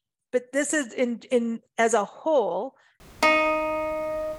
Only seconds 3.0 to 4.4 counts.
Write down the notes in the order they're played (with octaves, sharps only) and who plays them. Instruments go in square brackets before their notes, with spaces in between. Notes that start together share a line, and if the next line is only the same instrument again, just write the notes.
[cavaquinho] D#4